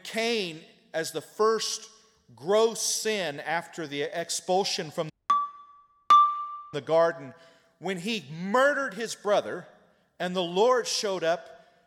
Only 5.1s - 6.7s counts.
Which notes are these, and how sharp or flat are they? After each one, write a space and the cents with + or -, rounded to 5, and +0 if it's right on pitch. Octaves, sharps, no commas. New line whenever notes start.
D6 -25
D6 +0